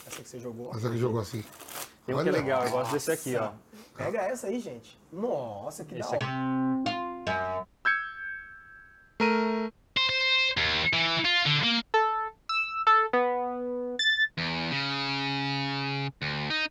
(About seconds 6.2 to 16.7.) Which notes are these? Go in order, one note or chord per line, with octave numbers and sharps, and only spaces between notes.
C3
F4
F#2
E6 G6 G#6 C#7
A3 A#4 D#7
C5
C5
D#2
E3
F4
D3
A#3
A4
E6
A4
B3
A6
E2
C#3
D2
D#4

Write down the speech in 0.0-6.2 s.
Essa que você jogou. Essa que jogou assim. Tem um que é legal, eu gosto desse aqui, ó. Pega essa aí, gente. Nossa, que Esse da hora.